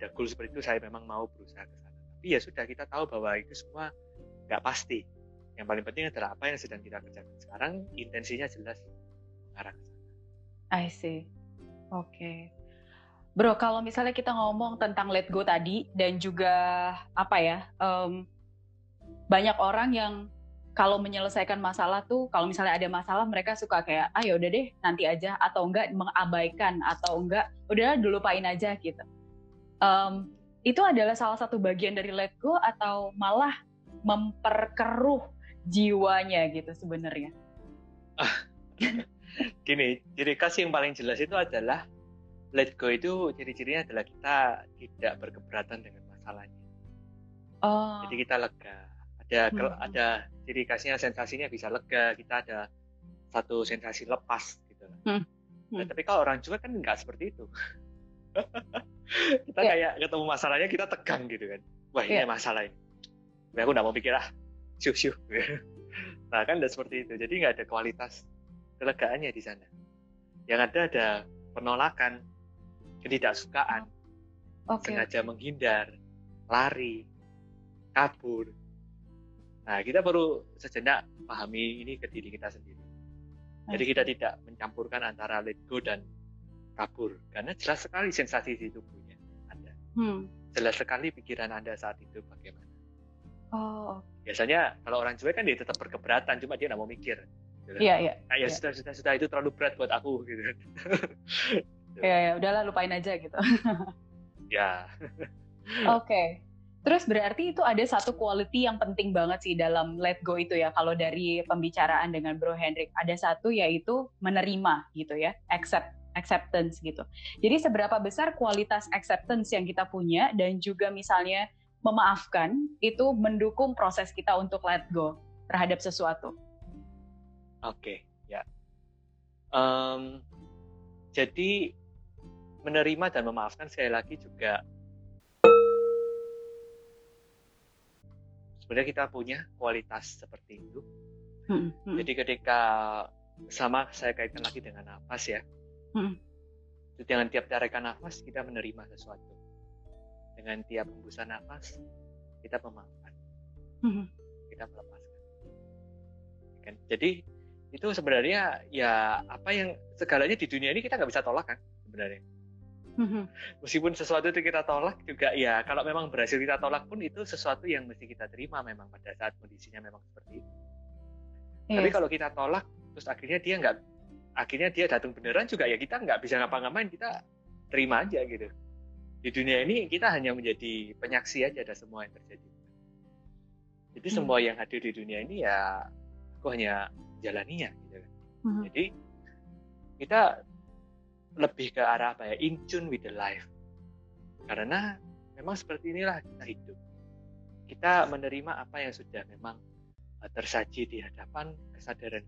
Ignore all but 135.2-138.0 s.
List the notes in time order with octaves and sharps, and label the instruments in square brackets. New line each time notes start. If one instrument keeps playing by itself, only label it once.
[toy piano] A#4 E6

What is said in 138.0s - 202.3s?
sebenarnya kita punya kualitas seperti itu. Hmm, hmm. Jadi ketika sama saya kaitkan lagi dengan nafas ya. Hmm. Dengan tiap tarikan nafas kita menerima sesuatu. Dengan tiap hembusan nafas kita memaafkan. Hmm kita melepaskan. Kan? Jadi itu sebenarnya ya apa yang segalanya di dunia ini kita nggak bisa tolak kan sebenarnya. Mm-hmm. meskipun sesuatu itu kita tolak juga ya kalau memang berhasil kita tolak pun itu sesuatu yang mesti kita terima memang pada saat kondisinya memang seperti itu. Yes. tapi kalau kita tolak terus akhirnya dia nggak akhirnya dia datang beneran juga ya kita nggak bisa ngapa-ngapain kita terima aja gitu. Di dunia ini kita hanya menjadi penyaksi aja ada semua yang terjadi jadi hmm. semua yang hadir di dunia ini ya aku hanya jalaninya gitu kan. Hmm. Jadi kita lebih ke arah apa ya? In tune with the life. Karena memang seperti inilah kita hidup. Kita menerima apa yang sudah memang eh, tersaji di hadapan kesadaran